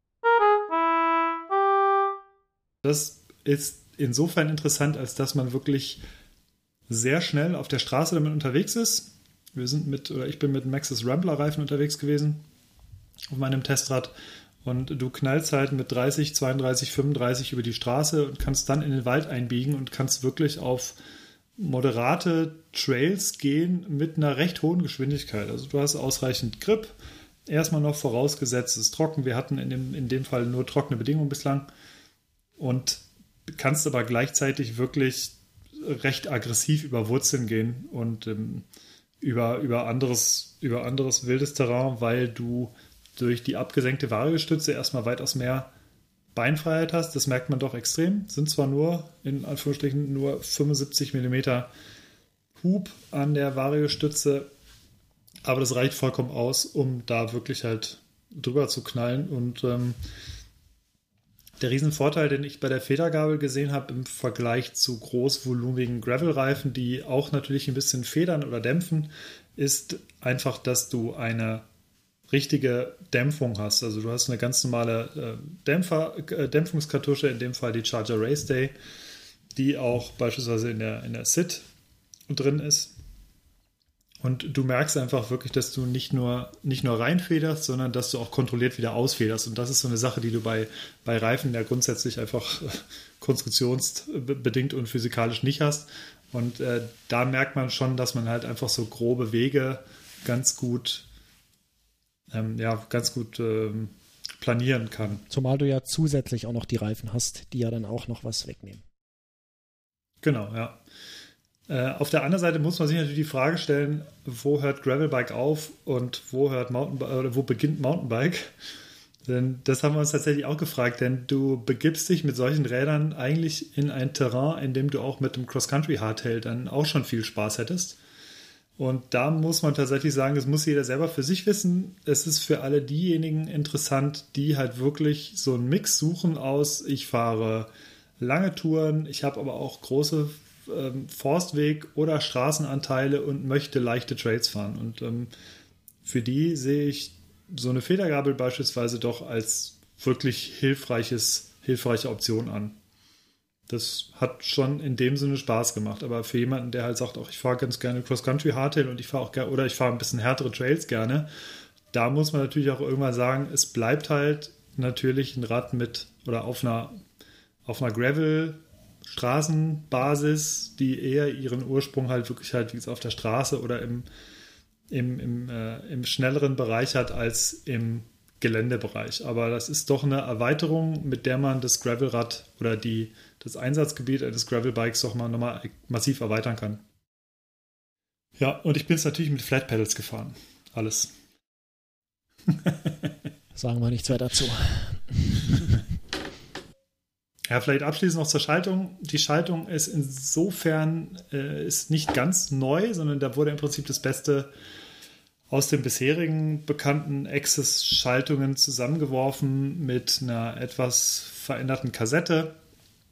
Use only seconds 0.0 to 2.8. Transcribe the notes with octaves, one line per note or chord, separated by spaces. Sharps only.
A#4
G#4
E4
G4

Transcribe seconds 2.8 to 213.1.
das ist insofern interessant, als dass man wirklich sehr schnell auf der Straße damit unterwegs ist. Wir sind mit, oder ich bin mit Maxis Rambler Reifen unterwegs gewesen auf meinem Testrad und du knallst halt mit 30, 32, 35 über die Straße und kannst dann in den Wald einbiegen und kannst wirklich auf moderate Trails gehen mit einer recht hohen Geschwindigkeit. Also du hast ausreichend Grip. Erstmal noch vorausgesetzt, es ist trocken. Wir hatten in dem, in dem Fall nur trockene Bedingungen bislang. Und kannst aber gleichzeitig wirklich recht aggressiv über Wurzeln gehen und ähm, über, über, anderes, über anderes wildes Terrain, weil du durch die abgesenkte Variostütze erstmal weitaus mehr Beinfreiheit hast. Das merkt man doch extrem. Sind zwar nur, in Anführungsstrichen, nur 75 mm Hub an der Variostütze, aber das reicht vollkommen aus, um da wirklich halt drüber zu knallen. Und ähm, der Riesenvorteil, den ich bei der Federgabel gesehen habe im Vergleich zu großvolumigen Gravel-Reifen, die auch natürlich ein bisschen federn oder dämpfen, ist einfach, dass du eine richtige Dämpfung hast. Also du hast eine ganz normale äh, Dämpfer, äh, Dämpfungskartusche, in dem Fall die Charger Race Day, die auch beispielsweise in der, in der SIT drin ist. Und du merkst einfach wirklich, dass du nicht nur, nicht nur reinfederst, sondern dass du auch kontrolliert wieder ausfederst. Und das ist so eine Sache, die du bei, bei Reifen ja grundsätzlich einfach konstruktionsbedingt und physikalisch nicht hast. Und äh, da merkt man schon, dass man halt einfach so grobe Wege ganz gut ähm, ja, ganz gut ähm, planieren kann. Zumal du ja zusätzlich auch noch die Reifen hast, die ja dann auch noch was wegnehmen. Genau, ja. Äh, auf der anderen Seite muss man sich natürlich die Frage stellen, wo hört Gravelbike auf und wo hört Mountainbike wo beginnt Mountainbike? Denn das haben wir uns tatsächlich auch gefragt, denn du begibst dich mit solchen Rädern eigentlich in ein Terrain, in dem du auch mit dem Cross-Country Hardtail dann auch schon viel Spaß hättest. Und da muss man tatsächlich sagen, das muss jeder selber für sich wissen. Es ist für alle diejenigen interessant, die halt wirklich so einen Mix suchen aus, ich fahre lange Touren, ich habe aber auch große ähm, Forstweg- oder Straßenanteile und möchte leichte Trails fahren. Und ähm, für die sehe ich so eine Federgabel beispielsweise doch als wirklich hilfreiches, hilfreiche Option an das hat schon in dem Sinne Spaß gemacht. Aber für jemanden, der halt sagt, auch ich fahre ganz gerne Cross-Country Hardtail und ich fahre auch gerne, oder ich fahre ein bisschen härtere Trails gerne, da muss man natürlich auch irgendwann sagen, es bleibt halt natürlich ein Rad mit oder auf einer, auf einer Gravel Straßenbasis, die eher ihren Ursprung halt wirklich halt wie es auf der Straße oder im, im, im, äh, im schnelleren Bereich hat als im Geländebereich. Aber das ist doch eine Erweiterung, mit der man das Gravelrad oder die, das Einsatzgebiet eines Gravelbikes doch mal nochmal massiv erweitern kann. Ja, und ich bin es natürlich mit Flat Pedals gefahren. Alles. Sagen wir nichts weiter dazu. Ja, vielleicht abschließend noch zur Schaltung. Die Schaltung ist insofern äh, ist nicht ganz neu, sondern da wurde im Prinzip das Beste aus den bisherigen bekannten Access-Schaltungen zusammengeworfen mit einer etwas veränderten Kassette